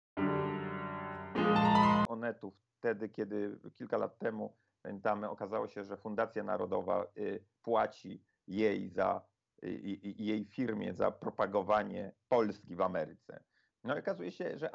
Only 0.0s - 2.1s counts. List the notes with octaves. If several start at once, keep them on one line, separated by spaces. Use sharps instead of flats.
F#2 D3 G3
A#2 F3 G#3
A5
A#5
B5
C6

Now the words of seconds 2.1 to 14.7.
Onetu wtedy, kiedy kilka lat temu, pamiętamy, okazało się, że Fundacja Narodowa y, płaci jej za i jej firmie za propagowanie Polski w Ameryce. No i okazuje się, że